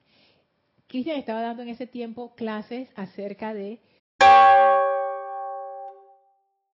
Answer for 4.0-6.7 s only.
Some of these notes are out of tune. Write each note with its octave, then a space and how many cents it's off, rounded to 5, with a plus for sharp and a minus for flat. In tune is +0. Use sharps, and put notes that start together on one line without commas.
G4 +5 C#5 +0